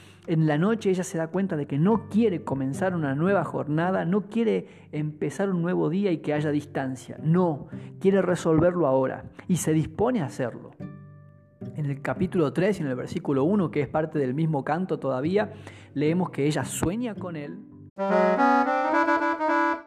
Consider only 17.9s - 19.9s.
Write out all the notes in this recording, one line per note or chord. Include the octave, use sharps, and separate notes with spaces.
G3
F#3 G#3
B3 C#4
C4 D4
D#4
D4 E4
D4 E4
D4 E4
D#4
D4 E4